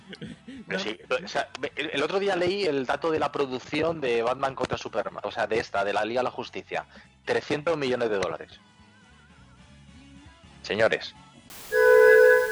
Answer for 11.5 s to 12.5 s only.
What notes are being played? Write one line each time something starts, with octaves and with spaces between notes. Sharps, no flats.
A4 B4 G#6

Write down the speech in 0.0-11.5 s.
sí, o sea, el otro día leí el dato de la producción de Batman contra Superman, o sea, de esta, de la Liga de la Justicia. 300 millones de dólares. Señores,